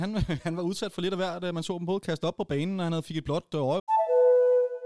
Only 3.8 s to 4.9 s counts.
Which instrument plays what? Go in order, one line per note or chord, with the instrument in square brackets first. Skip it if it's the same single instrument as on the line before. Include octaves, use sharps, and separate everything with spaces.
[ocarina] A5
E5
B4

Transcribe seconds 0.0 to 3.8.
Han, han var udsat for lidt af hvert. Man så dem både kaste op på banen, og han havde fik et blåt øje